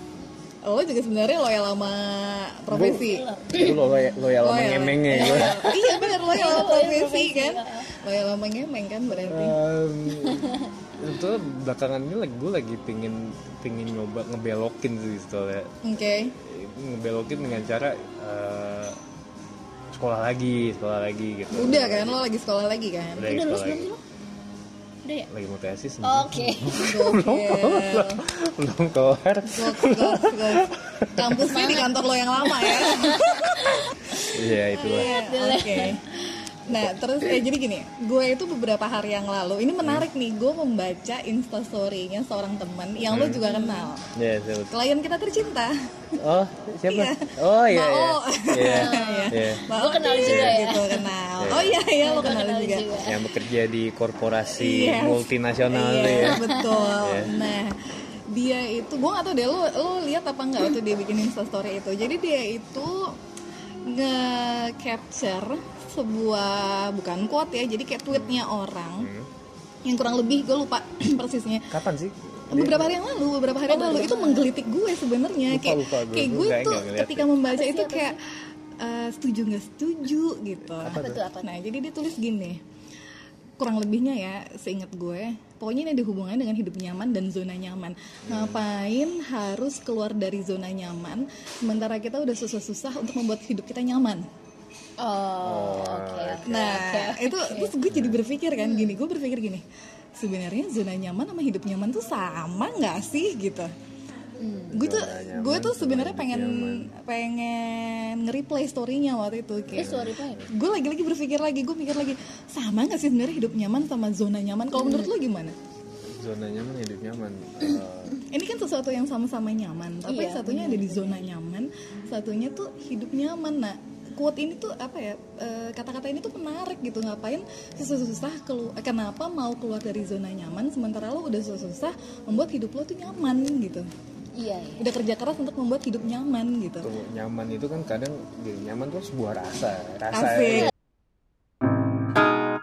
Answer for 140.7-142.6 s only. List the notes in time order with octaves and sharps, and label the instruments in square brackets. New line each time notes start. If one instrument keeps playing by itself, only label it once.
[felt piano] A1 C3
[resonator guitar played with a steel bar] B2 G#3 D#4 [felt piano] D#6 F6 G#6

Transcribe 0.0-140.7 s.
lo juga sebenarnya loyal sama profesi Itu lo loyal, loyal sama ngemengnya gue. iya benar loyal sama profesi kan ya. loyal sama ngemeng kan berarti Um, itu belakangan ini lagi gue lagi pingin pingin nyoba ngebelokin sih soalnya oke ngebelokin dengan cara eh, sekolah lagi sekolah lagi gitu udah kan lo lagi sekolah lagi kan udah Udah sekolah lulus belum sih lo? Udah ya? lagi mau tesis. Oke. Belum keluar gok, gok. Kampusnya di kantor lo yang lama ya. iya itulah Oke. Nah, terus eh, jadi gini, gue itu beberapa hari yang lalu, ini menarik nih, gue membaca instastory-nya seorang teman yang lo juga kenal. ya sebut Klien kita tercinta. oh siapa Iya. oh iya iya Mao. iya Iya. iya Lo kenal Otis, juga ya? Gitu, kenal. Oh iya, iya, lo kenal kenal juga. juga. yang bekerja di korporasi Yes. multinasional Iya, tuh ya betul. Iya. Nah, dia itu gue gak tau deh lo lo lihat apa enggak waktu dia bikin instastory itu. Jadi dia itu nge-capture sebuah bukan quote ya, jadi kayak tweetnya orang Hmm. yang kurang lebih gue lupa persisnya. kapan sih Beberapa hari yang lalu, beberapa hari yang lalu itu menggelitik gue sebenarnya. Lupa, Kayak lupa, gue- kayak gue tuh ketika ya. membaca itu kayak eh, setuju nggak setuju gitu. Apa tuh apa? Nah, jadi dia tulis gini. Kurang lebihnya ya, seingat gue, pokoknya ini ada hubungannya dengan hidup nyaman dan zona nyaman. Ngapain harus keluar dari zona nyaman sementara kita udah susah-susah untuk membuat hidup kita nyaman. Oh, oke. oke, Nah, oke, oke. itu terus gue jadi berpikir kan gini, gue berpikir gini. Sebenarnya zona nyaman sama hidup nyaman tuh sama nggak sih gitu? gue tuh gue tuh sebenarnya pengen nyaman. pengen nge-replay story-nya waktu itu Eh, kayak sorry Pak. gue lagi-lagi berpikir lagi gue pikir lagi sama nggak sih sebenarnya hidup nyaman sama zona nyaman kalau menurut lo gimana zona nyaman hidup nyaman Eh, ini kan sesuatu yang sama-sama nyaman tapi Iya, satunya ada di zona nyaman satunya tuh hidup nyaman nah quote ini tuh apa ya eh, kata-kata ini tuh menarik gitu. Ngapain susah-susah kelu eh, kenapa mau keluar dari zona nyaman sementara lo udah susah-susah membuat hidup lo tuh nyaman gitu? Iya, iya. udah kerja keras untuk membuat hidup nyaman gitu. Tuh nyaman itu kan kadang gini, nyaman tuh sebuah rasa rasa Asik, ya.